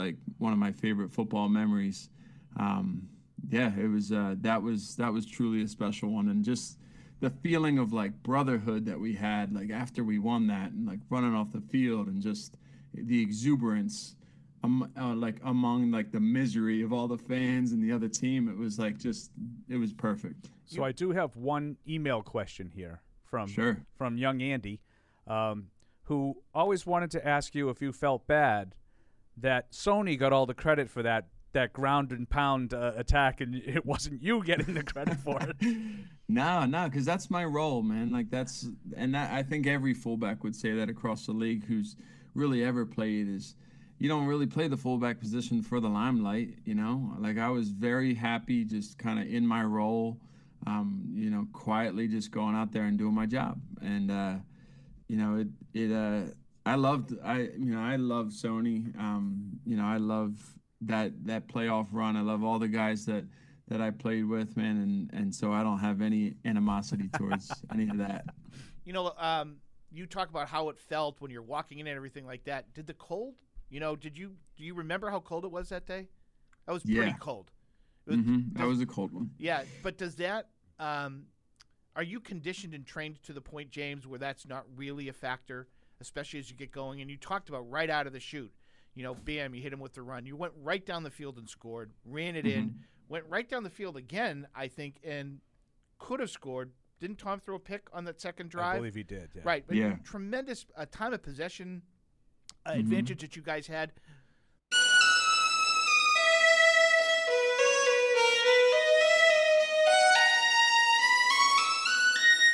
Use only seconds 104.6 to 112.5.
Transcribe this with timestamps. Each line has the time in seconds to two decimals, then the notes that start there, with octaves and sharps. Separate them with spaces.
104.72 F#6
105.01 E6
105.87 D#6
106.15 E5
107.01 E5
107.29 B4
107.59 C#5
107.86 B4
108.15 A#4
108.44 B4
108.72 D#5
109.00 E5
109.29 D#5
109.59 D#5
109.86 F#5
110.15 A#5
111.01 B5
111.30 C#6
111.58 E6
111.87 F#6
112.16 A#6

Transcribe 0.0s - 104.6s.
like one of my favorite football memories. Um, yeah, it was uh, that was that was truly a special one, and just the feeling of like brotherhood that we had like after we won that, and like running off the field, and just the exuberance um, uh, like among like the misery of all the fans and the other team. It was like just it was perfect. So I do have one email question here from sure. from young Andy, um, who always wanted to ask you if you felt bad that Sony got all the credit for that that ground and pound uh, attack, and it wasn't you getting the credit for it. no, no, because that's my role, man. Like that's, and that, I think every fullback would say that across the league who's really ever played is you don't really play the fullback position for the limelight, you know. Like I was very happy just kind of in my role, um, you know, quietly just going out there and doing my job. And uh, you know, it it uh, I loved I you know I love Sony. Um, you know, I love that that playoff run. I love all the guys that that I played with, man, and and so I don't have any animosity towards any of that. You know, um, you talk about how it felt when you're walking in and everything like that. Did the cold you know, did you do you remember how cold it was that day? That was pretty yeah. cold. Was, mm-hmm. That was a cold one. Yeah, but does that um, are you conditioned and trained to the point, James, where that's not really a factor, especially as you get going? And you talked about right out of the shoot. You know, bam, you hit him with the run. You went right down the field and scored, ran it in, went right down the field again, I think, and could have scored. Didn't Tom throw a pick on that second drive? I believe he did. Yeah. Right, but Yeah. tremendous uh, time of possession uh, advantage that you guys had.